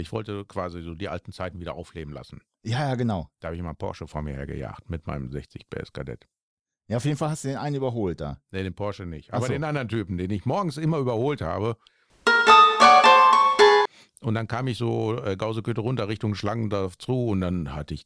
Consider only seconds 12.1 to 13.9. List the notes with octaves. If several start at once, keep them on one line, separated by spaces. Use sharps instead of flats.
A#4
A4 A5 D#6
C#5 D5 F#5 C#6
C5 A5
C#6
G#4 B4 A5